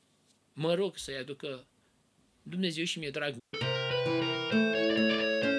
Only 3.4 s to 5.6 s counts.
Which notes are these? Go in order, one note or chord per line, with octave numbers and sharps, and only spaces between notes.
A4
C3 A#4
B4
E3
A#4
A3 C5
C#5
D5
A3 C#5
D5
C#5
C#4 C5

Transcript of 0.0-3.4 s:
mă rog să-i aducă Dumnezeu și mi-e drag.